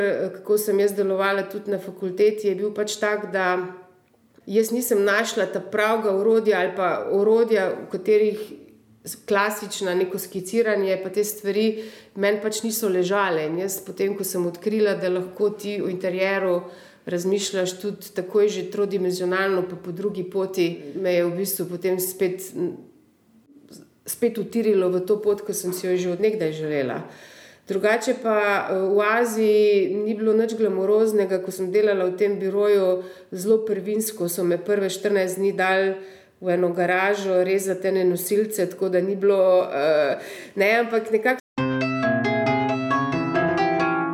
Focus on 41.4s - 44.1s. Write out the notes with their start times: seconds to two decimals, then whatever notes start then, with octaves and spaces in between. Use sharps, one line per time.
41.58 C3 C5
41.81 E5
42.03 A#2 E4
42.24 G#4
42.46 C3 G#4
42.69 E5
42.90 C#3 C#5
43.12 E3 E5
43.34 F3 E4
43.42 E3
43.48 F3
43.58 G4
43.79 E3 C#4